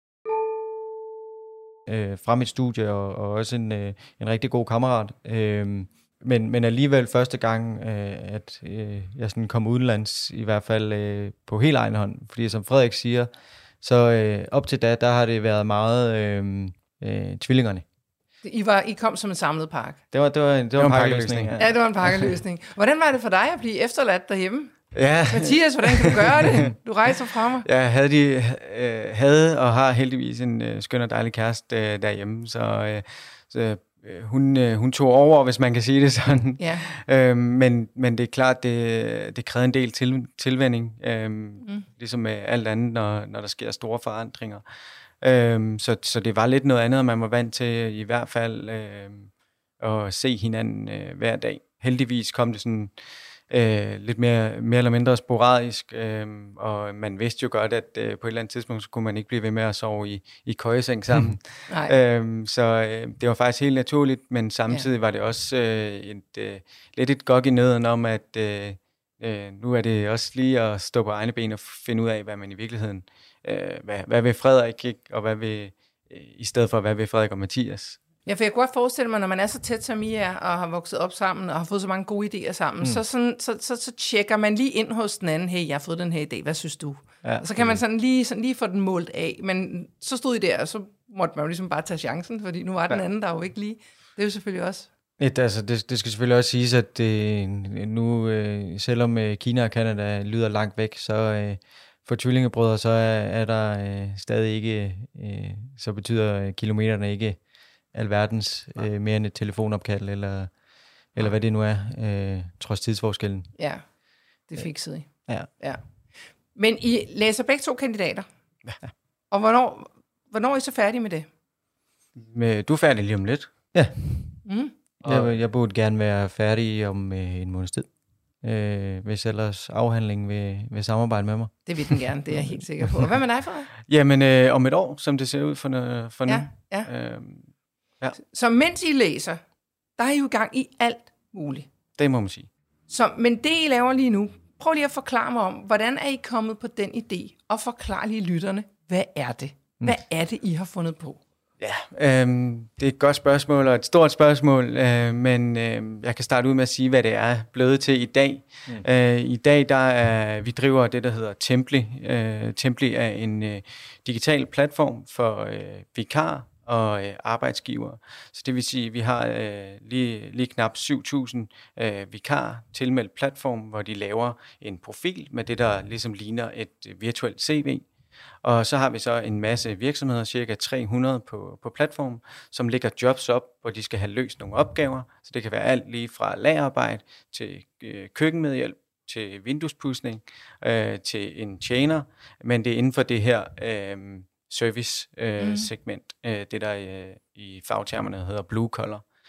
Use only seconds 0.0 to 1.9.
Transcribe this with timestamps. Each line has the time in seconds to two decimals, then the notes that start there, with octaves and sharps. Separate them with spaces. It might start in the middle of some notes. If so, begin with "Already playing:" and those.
0.25 A4 A5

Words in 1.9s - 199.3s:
øh, fra mit studie, og, og også en, øh, en rigtig god kammerat. Øh, men, men alligevel første gang, øh, at øh, jeg sådan kom udenlands, i hvert fald øh, på helt egen hånd. Fordi som Frederik siger, så øh, op til da, der har det været meget øh, øh, tvillingerne. I, var, I kom som en samlet pakke? Det var, det var, det var, det var en pakkeløsning. Ja. ja, det var en pakkeløsning. Hvordan var det for dig at blive efterladt derhjemme? Ja. Mathias, hvordan kan du gøre det? Du rejser fra mig. Jeg havde, de, øh, havde og har heldigvis en øh, skøn og dejlig kæreste øh, derhjemme, så, øh, så øh, hun, øh, hun tog over, hvis man kan sige det sådan. Ja. Øh, men, men det er klart, det, det krævede en del til, tilvænding, øh, mm. ligesom med alt andet, når, når der sker store forandringer. Øh, så, så det var lidt noget andet, man var vant til i hvert fald øh, at se hinanden øh, hver dag. Heldigvis kom det sådan øh, lidt mere, mere eller mindre sporadisk, øh, og man vidste jo godt, at øh, på et eller andet tidspunkt, så kunne man ikke blive ved med at sove i, i køjeseng sammen. øh, så øh, det var faktisk helt naturligt, men samtidig ja. var det også øh, et, øh, lidt et gok i nøden om, at øh, øh, nu er det også lige at stå på egne ben og finde ud af, hvad man i virkeligheden, øh, hvad, hvad vil Frederik, ikke? og hvad vil, øh, i stedet for, hvad vil Frederik og Mathias? Ja, for jeg kunne godt forestille mig, når man er så tæt som I er, og har vokset op sammen, og har fået så mange gode idéer sammen, mm. så, sådan, så, så, så tjekker man lige ind hos den anden, hey, jeg har fået den her idé, hvad synes du? Ja, og så kan man sådan lige, sådan lige få den målt af, men så stod I der, og så måtte man jo ligesom bare tage chancen, fordi nu var den ja. anden der jo ikke lige. Det er jo selvfølgelig også et, altså, det, det skal selvfølgelig også siges, at det, nu, øh, selvom øh, Kina og Kanada lyder langt væk, så øh, for tvillingebrødre, så er, er der øh, stadig ikke, øh, så betyder kilometerne ikke alverdens øh, mere end et telefonopkald, eller, eller hvad det nu er, øh, trods tidsforskellen. Ja, det fik I. Ja. ja. Men I læser begge to kandidater. Ja. Og hvornår, hvornår er I så færdige med det? Med, du er færdig lige om lidt. Ja. Mm. Jeg, jeg burde gerne være færdig om øh, en måneds tid. Øh, hvis ellers afhandlingen vil, vil samarbejde med mig. Det vil den gerne, det er jeg helt sikker på. Hvad med dig, Frederik? Jamen, øh, om et år, som det ser ud for, for nu. Ja, ja. Øh, ja. Så mens I læser, der er I jo i gang i alt muligt. Det må man sige. Så, men det, I laver lige nu, prøv lige at forklare mig om, hvordan er I kommet på den idé? Og forklar lige lytterne, hvad er det? Hvad mm. er det, I har fundet på? Ja, øhm, det er et godt spørgsmål og et stort spørgsmål, øh, men øh, jeg kan starte ud med at sige, hvad det er blevet til i dag. Mm. Øh, I dag der er vi driver det, der hedder Templi. Øh, Templi er en øh, digital platform for øh, vikar og øh, arbejdsgiver. Så det vil sige, at vi har øh, lige, lige knap 7.000 øh, vikar tilmeldt platform, hvor de laver en profil med det, der ligesom ligner et øh, virtuelt CV. Og så har vi så en masse virksomheder, cirka 300 på, på platform, som lægger jobs op, hvor de skal have løst nogle opgaver. Så det kan være alt lige fra lagerarbejde til øh, køkkenmedhjælp, til vinduespudsning, øh, til en tjener, men det er inden for det her øh, service-segment, øh, mm. øh, det der øh, i fagtermerne hedder blue collar.